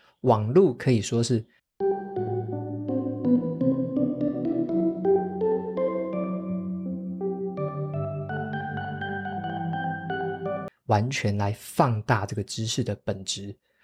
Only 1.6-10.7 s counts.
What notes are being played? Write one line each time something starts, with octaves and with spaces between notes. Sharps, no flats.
G3 G4
A2 F#4
D4
C4 F#4
E3 B3
C3 C4
B3 D4
D4
F#4
E4
F#3 E4
F#2 G4
C4 A4
E4 C5
F#3 D5
F#2
C4
G4
D3 D5
G2 E5
A3 F#5
G5
G2
F#5
G3 G5
F#5
E3
F#5
G5
C4 G5
G4 F#5
G3 D5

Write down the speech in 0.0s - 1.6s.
网络可以说是